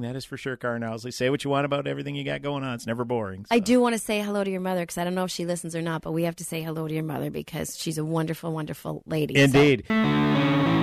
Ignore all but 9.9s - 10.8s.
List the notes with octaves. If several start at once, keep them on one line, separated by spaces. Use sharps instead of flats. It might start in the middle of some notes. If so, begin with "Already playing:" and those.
Already playing: A3
D3
C#4
E3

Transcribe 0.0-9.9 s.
That is for sure, Karin Housley. Say what you want about everything you got going on. It's never boring. I do want to say hello to your mother because I don't know if she listens or not, but we have to say hello to your mother because she's a wonderful, wonderful lady. So- Indeed.